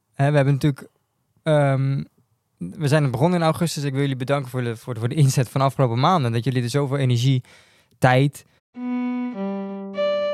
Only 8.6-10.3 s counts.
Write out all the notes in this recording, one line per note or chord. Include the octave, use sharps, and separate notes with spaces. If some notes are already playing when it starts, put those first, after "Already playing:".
B3
G3
D5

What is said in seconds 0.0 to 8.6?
Hè, we hebben natuurlijk... ehm, we zijn begonnen in augustus. Ik wil jullie bedanken voor de, voor, de, voor de inzet van de afgelopen maanden. Dat jullie er zoveel energie, tijd